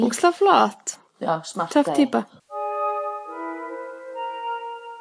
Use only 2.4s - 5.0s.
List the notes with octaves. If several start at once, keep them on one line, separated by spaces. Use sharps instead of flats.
G#4 D5 G#5 D#6
E4 A#4 B4
C5
A#4 A#5
A#4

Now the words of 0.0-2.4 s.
Úksla flott. Já, smart Töff týpa.